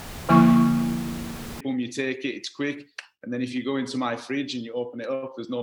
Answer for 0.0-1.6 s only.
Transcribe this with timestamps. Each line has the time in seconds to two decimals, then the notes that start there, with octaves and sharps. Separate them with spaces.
0.29 D3 F3 A#3 E4 C#6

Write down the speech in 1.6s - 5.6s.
Boom, you take it. It's quick. And then if you go into my fridge and you open it up, there's no